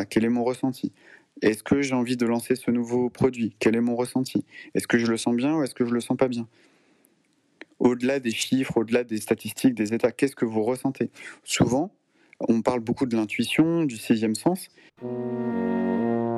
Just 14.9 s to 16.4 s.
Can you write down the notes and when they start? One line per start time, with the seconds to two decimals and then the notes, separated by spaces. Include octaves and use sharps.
15.02 B2 A#3
15.52 F#2
16.01 A#2